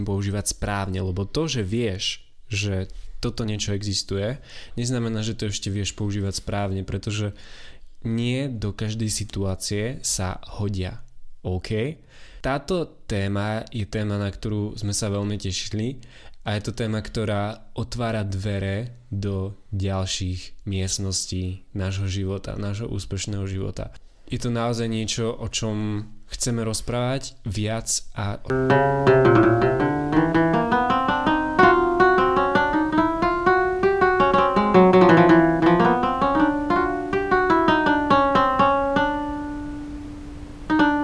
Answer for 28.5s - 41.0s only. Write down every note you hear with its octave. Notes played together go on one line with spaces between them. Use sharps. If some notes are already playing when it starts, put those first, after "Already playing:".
Already playing: C3
C#3
C3
A#2
A2
A#2
C3
D3
D#3 E3
E3
A#3
B3
C4
D4
D#4
F4 F#4
F#4
C4
C#4
D4
D#4
D#4
E4
F4
F#4
G4
F#4
C#4
C4 C#4
G#3
F#3
F#3
F3
E3
F3
E3
E3 F3
A#3
B3
C4
C#4
D4 D#4
F4
F#4
G4
F#4
E4
D#4
D4
C#4
C4
C#4
D4
D#4
D4